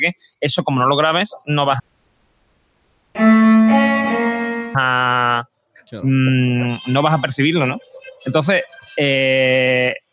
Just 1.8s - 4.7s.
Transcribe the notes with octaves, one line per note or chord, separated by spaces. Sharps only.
A3
C#4
A#3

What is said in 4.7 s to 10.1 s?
a, mm, no vas a percibirlo, ¿no? Entonces, eh,